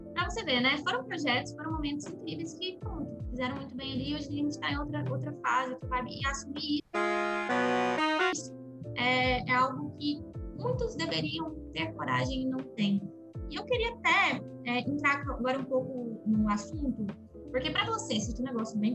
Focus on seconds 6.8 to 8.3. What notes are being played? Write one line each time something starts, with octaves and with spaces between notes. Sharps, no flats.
G#3 F4
B2 F3 F#3 B3
D#4
F4 F#4